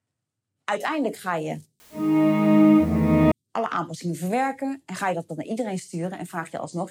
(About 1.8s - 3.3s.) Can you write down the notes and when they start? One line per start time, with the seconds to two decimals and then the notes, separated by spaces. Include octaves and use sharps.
1.96 D#3 G#3 D#4
2.89 E2 D#3 A3 D#4